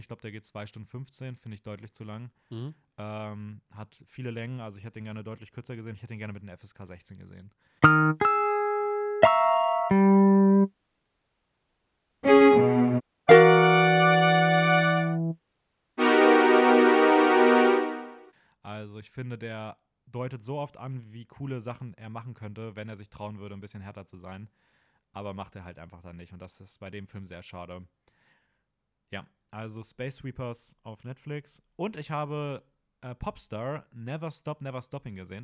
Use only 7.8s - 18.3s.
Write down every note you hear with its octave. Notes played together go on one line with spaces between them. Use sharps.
D#3 D#6 F6
G#4 E6
E5 F5 A#5 C#6 E6
G3
C#4 G#4
B2
E3 F#4 A#4 D5 F5 F#5
B3 D#4 F#4 G4 A#4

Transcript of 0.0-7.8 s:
Ich glaube, der geht 2 Stunden 15. Finde ich deutlich zu lang. mhm. Ähm, hat viele Längen. Also ich hätte den gerne deutlich kürzer gesehen. Ich hätte ihn gerne mit einem FSK 16 gesehen.